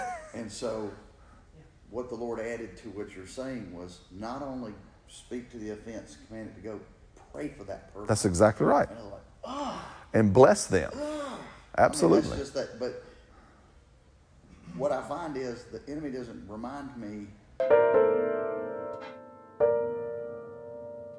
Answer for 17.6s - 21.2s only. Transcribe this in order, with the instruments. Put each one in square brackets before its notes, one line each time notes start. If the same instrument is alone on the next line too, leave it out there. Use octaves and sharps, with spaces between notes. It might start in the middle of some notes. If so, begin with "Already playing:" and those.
Already playing: [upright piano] C5 E5
A#4 D5
A4 C5
A#4 D5